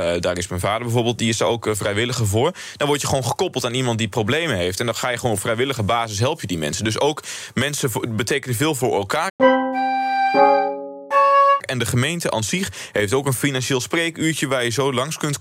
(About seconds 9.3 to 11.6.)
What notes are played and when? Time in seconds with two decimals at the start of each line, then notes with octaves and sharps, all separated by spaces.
9.40 C4 C5 B5
9.73 G5
10.34 C#4 G#4
11.11 C#5 A5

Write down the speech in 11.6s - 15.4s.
En de gemeente aan zich heeft ook een financieel spreekuurtje waar je zo langs kunt